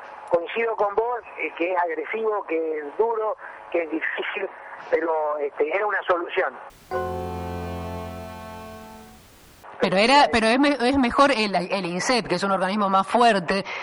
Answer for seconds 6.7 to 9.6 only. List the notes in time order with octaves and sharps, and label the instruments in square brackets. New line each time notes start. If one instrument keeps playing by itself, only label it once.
[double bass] F2 [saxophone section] A3 [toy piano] F#4 C5 C6 [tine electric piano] F#5